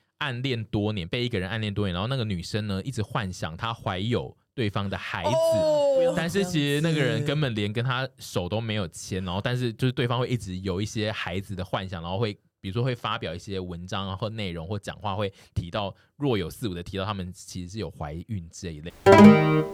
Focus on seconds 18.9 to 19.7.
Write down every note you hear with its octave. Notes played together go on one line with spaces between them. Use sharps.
G3
E4
G#3
D#3